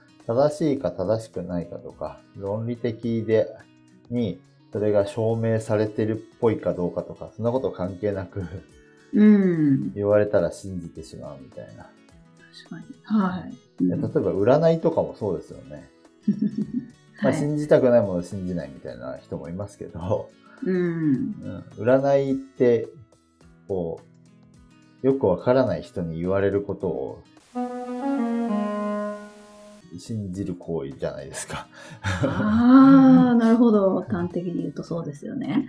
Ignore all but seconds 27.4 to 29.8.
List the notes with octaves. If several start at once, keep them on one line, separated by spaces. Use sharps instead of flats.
B3
B3
B3
C#4
A#3
G#3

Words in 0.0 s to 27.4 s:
正しいか正しくないかとか、論理的で、に、それが証明されてるっぽいかどうかとか、そんなこと関係なくうん。言われたら信じてしまうみたいな。確かに。はい。例えば占いとかもそうですよね。まあ、はい。信じたくないものを信じないみたいな人もいますけど、うん。うん、占いって、こう、よくわからない人に言われることを